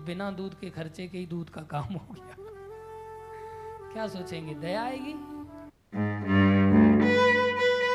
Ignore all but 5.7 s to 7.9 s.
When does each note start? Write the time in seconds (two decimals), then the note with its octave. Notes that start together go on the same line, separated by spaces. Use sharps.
5.94 G#2
6.26 G2
6.71 D2
7.04 B4
7.57 B4